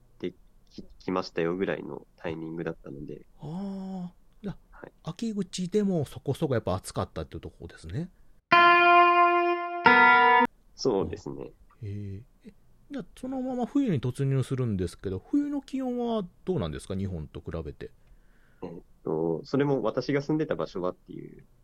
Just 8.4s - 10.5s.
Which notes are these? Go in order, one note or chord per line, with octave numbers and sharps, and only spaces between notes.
F4
B3 A#4